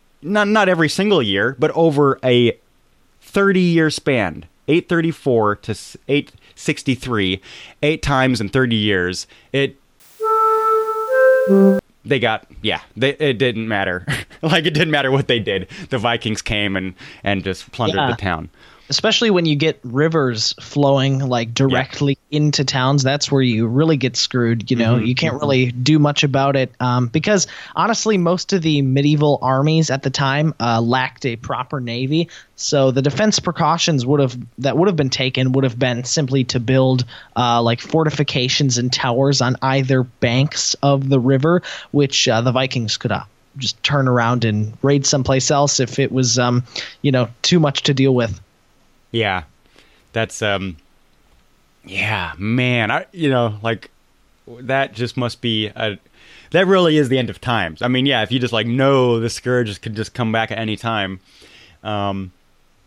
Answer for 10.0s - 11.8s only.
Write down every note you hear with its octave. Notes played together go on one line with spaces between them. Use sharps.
A4
C5
G3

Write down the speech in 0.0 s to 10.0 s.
Not not every single year, but over a 30 year span 834 to 863 eight times in 30 years it